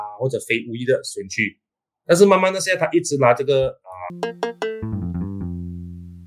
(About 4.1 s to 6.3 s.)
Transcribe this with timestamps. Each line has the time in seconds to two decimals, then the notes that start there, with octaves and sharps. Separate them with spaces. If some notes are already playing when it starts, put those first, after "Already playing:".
Already playing: F3
4.23 A#3
4.43 A#3
4.62 A3
4.83 A2
4.92 G2
5.02 F2
5.14 F2
5.21 G2
5.41 F2